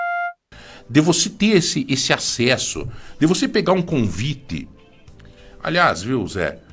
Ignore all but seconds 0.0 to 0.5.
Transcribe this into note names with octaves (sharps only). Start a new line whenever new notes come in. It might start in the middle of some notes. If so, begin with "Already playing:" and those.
Already playing: F5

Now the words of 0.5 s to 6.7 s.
de você ter esse, esse acesso, de você pegar um convite. Aliás, viu, Zé?